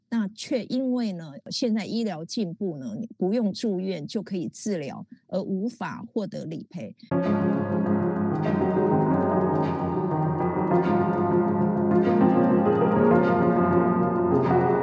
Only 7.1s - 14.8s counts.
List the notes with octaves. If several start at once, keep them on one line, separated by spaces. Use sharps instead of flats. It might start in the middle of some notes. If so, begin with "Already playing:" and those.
F3 C#4
G#2
F3
G#2
F3
G#2
F3
G#2
D#3
F#2 D#4
F#2 F#3
F#3 G#3
D#3 C4
F#2 C#4
F#2
D#4
F#3
D#3
F2
F2
F#3
D#3
F2
F2
F#3
F3 F4
G#2
F3
G#2
F3
G#2
F3
G#2
F3 F4
A#2 A#3
F3 C4
A#2 C#4
F3
A#2 G#4
F3 A#4
A#2 C#5
F3 F4
F#2
F3
F#2
F3
F#2
F3
F#2
C3 G#4
F2 F#4